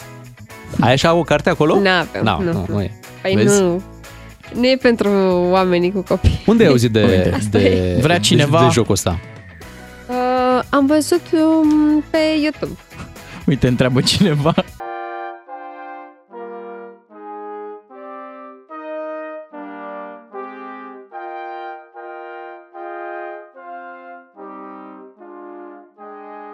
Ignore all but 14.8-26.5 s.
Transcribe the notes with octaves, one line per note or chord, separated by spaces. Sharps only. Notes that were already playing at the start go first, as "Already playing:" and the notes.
Already playing: F4 A#4 D5 G5
D4 F4 C5 G5
G3 A#3 F4 A#4
G#3 D#4 G#4
C4 G4 D5
D#4 A#4 D#5
G3 A#3 D4
G#3 C4 G4
F4 A#4 D#5 G5
F4 A#4 D#5 G5
F4 G#4 D#5 G5
C4 F4 C5 F5
G3 C4 D#4 G4
G#3 D4 F4
G#3 D4 G#4 D#5 G5